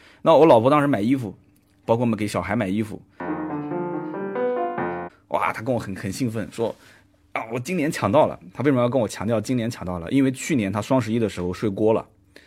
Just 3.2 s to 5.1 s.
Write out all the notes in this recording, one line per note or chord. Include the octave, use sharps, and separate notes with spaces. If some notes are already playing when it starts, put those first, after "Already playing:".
Already playing: F2
D#3
D3
F3
D#3
G3
B3
F4
F2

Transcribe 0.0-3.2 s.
那我老婆当时买衣服，包括我们给小孩买衣服，